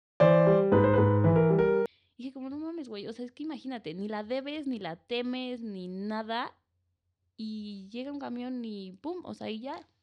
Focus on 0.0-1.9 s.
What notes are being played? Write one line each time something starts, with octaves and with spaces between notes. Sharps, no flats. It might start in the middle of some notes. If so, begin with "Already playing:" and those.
E3 C5 D5
G3
G#2 B4
C5
G#2 B4
E3 B4
A#4
G3
A#4